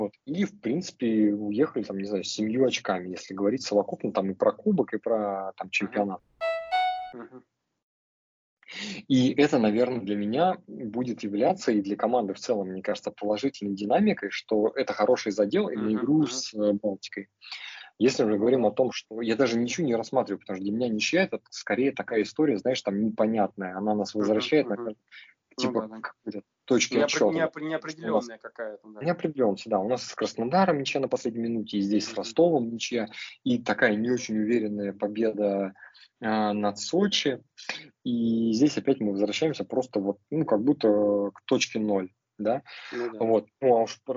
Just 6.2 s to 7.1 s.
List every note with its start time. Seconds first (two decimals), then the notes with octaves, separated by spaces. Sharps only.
6.41 E5
6.72 F#5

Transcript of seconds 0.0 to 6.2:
Вот. И, в принципе, уехали, там, не знаю, с семью очками, если говорить совокупно там и про кубок, и про там чемпионат.